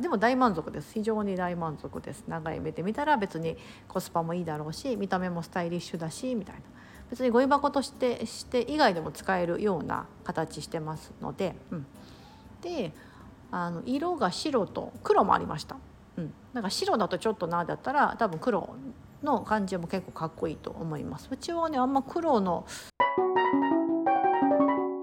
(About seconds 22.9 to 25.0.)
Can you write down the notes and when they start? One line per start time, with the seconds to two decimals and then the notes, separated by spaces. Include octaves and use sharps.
23.00 C#5 B5
23.18 F#4
23.35 F#4 A#5
23.45 B5
23.53 C#4
23.62 A#5
23.71 E4
23.89 E4
24.06 C#5 G5
24.16 F#5
24.24 F#4 G5
24.33 A#5
24.42 C#4 G5
24.51 D5
24.60 C#4 C#6
24.68 B5
24.77 F#4